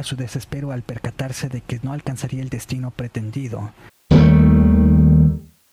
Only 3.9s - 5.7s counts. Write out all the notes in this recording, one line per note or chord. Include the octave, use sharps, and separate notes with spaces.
D#2 D#3 G3 A3